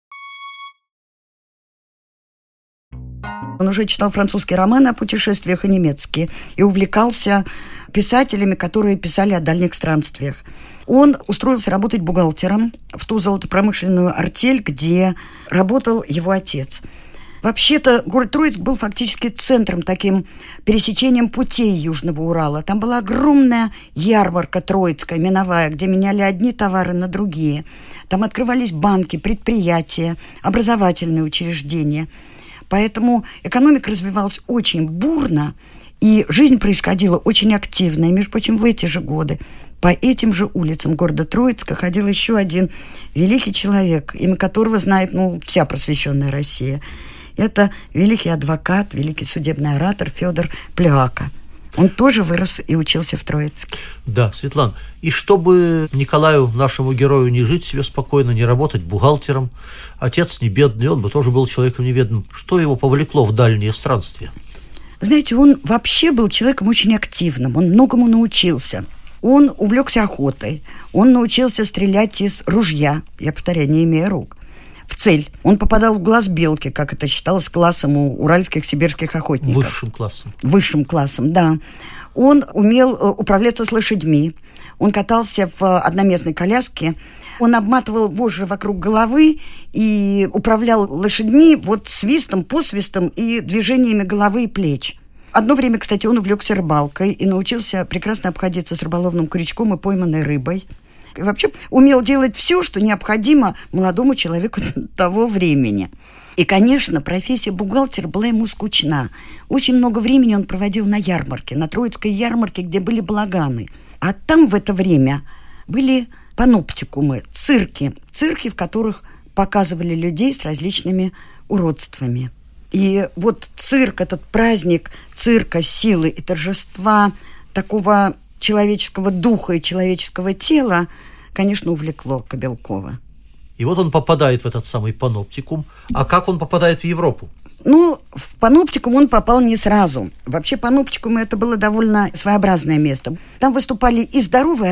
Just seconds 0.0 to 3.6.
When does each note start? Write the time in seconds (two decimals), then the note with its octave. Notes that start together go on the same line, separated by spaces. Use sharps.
0.11 C#6
2.93 B1
3.23 G#3 F#5 A#5
3.42 A#2 C4 C#4